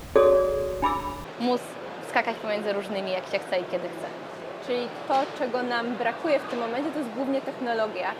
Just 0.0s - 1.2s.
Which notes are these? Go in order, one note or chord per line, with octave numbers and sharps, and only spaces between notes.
F#4 G#4 A4 C#5 D5 D#6
D4 B5 D6 E6